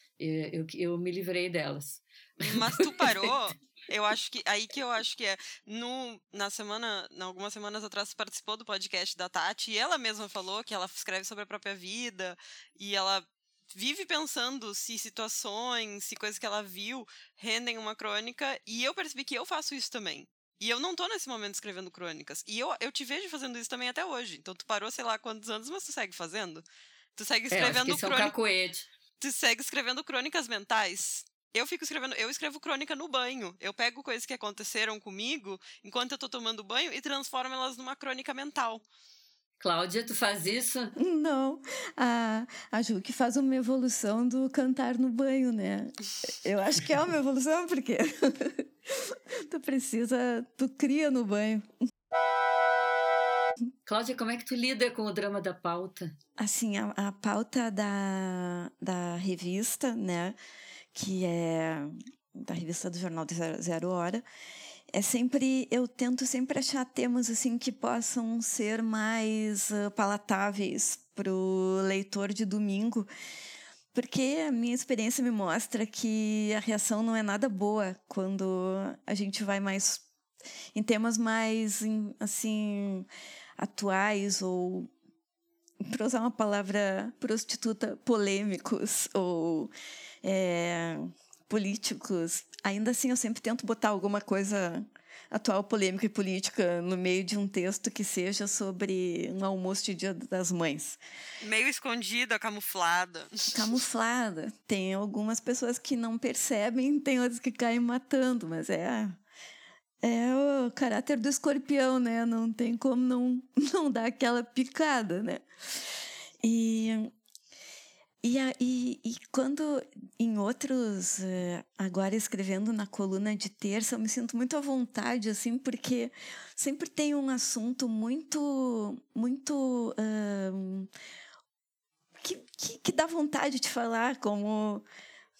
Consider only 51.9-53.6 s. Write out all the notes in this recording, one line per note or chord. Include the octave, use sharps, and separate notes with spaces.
B4 E5 F#5 G5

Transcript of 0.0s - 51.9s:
Eu, eu me livrei delas. Mas tu parou? Eu acho que aí que eu acho que é no na semana, algumas semanas atrás participou do podcast da Tati e ela mesma falou que ela escreve sobre a própria vida e ela vive pensando se situações, se coisas que ela viu rendem uma crônica, e eu percebi que eu faço isso também. E eu não tô nesse momento escrevendo crônicas. E eu, eu te vejo fazendo isso também até hoje. Então tu parou, sei lá, quantos anos, mas tu segue fazendo. Tu segue escrevendo é, crônicas. tu segue escrevendo crônicas mentais. Eu fico escrevendo, eu escrevo crônica no banho. Eu pego coisas que aconteceram comigo enquanto eu tô tomando banho e transformo elas numa crônica mental. Cláudia, tu faz isso? Não. A, a Ju que faz uma evolução do cantar no banho, né? Eu acho que é uma evolução, porque tu precisa, tu cria no banho.